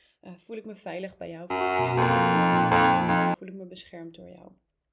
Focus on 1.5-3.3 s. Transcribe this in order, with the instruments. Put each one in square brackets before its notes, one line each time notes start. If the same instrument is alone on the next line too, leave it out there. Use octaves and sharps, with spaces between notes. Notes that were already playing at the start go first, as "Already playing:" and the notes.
Already playing: [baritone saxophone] F#2
[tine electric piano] F#4
B2
[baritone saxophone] F2 [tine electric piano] A#3
[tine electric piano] F3
D#4
A#2
[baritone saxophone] F2 [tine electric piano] A#3
[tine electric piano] F3
[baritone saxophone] F2 [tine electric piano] D#4